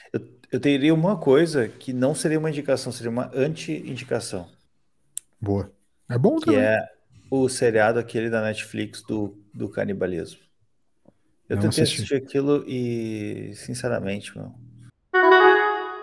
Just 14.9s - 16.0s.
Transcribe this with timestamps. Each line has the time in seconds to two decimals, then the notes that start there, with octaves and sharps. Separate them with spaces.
15.14 F#4
15.22 E4
15.31 F#4
15.40 G#4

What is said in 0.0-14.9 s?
Eu, eu teria uma coisa que não seria uma indicação, seria uma anti-indicação. Boa. É bom também. Que é o seriado aquele da Netflix do, do canibalismo. Eu não tentei assisti. assistir aquilo e, sinceramente, meu,